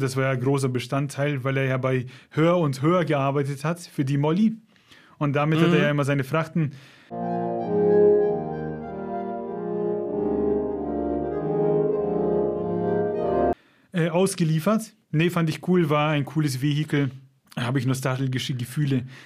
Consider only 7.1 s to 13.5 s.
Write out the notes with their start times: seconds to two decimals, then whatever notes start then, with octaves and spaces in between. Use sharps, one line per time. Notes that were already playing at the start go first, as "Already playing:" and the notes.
Already playing: A#2 F3 A#3
7.22 G5
7.27 G#5
7.58 G#2 F3 G#3 G5
7.88 G#5
8.20 D#2 D#3 A#3 G5
8.51 G5
8.81 A#2 G3 A#3 F5
9.12 F5
9.43 A#2 F3 G#3 G4
9.74 F4
10.05 D2 C3 D#3 G#3 D4
10.46 G4
10.67 D2 D3 F3 A#3 G#4
10.87 A#4
11.08 A#4
11.21 G4
11.29 F2 D#3 G#3 G#4
11.60 A#4
11.90 D#2 D3 F3 G#3 C5
12.10 D#4
12.31 D4
12.52 G#2 F3 A#3 F4
12.83 G4
13.13 D2 C3 F3 A#3 D#5
13.23 D5
13.32 C5